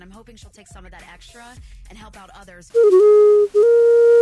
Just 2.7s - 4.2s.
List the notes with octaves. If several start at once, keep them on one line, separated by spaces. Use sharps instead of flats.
A#4
G#4
F#4
G#4
G#4
A#4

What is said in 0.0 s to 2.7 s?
I'm hoping she'll take some of that extra and help out others